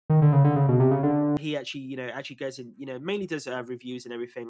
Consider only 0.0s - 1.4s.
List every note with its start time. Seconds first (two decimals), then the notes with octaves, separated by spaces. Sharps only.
0.10 D#3
0.22 D3
0.33 C#3
0.44 D3
0.56 C#3
0.68 B2
0.80 C3
0.91 C#3
1.03 D3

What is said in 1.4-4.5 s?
He actually, you know, actually goes in, you know, mainly does uh, reviews and everything